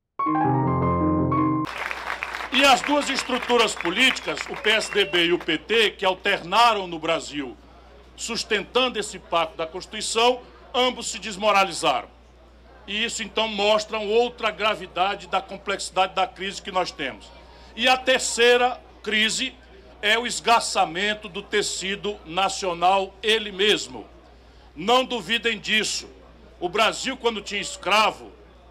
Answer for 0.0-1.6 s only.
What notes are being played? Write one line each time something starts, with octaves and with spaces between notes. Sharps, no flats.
C#6
D#3 C6
G5
C3 G#5
A#5
F2 C6
F2 C6
D#3
C3
C#6
D#3 C6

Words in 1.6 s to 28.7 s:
E as duas estruturas políticas, o PSDB e o PT, que alternaram no Brasil, sustentando esse pacto da Constituição, ambos se desmoralizaram. E isso então mostra outra gravidade da complexidade da crise que nós temos. E a terceira crise é o esgarçamento do tecido nacional ele mesmo. Não duvidem disso. O Brasil, quando tinha escravo,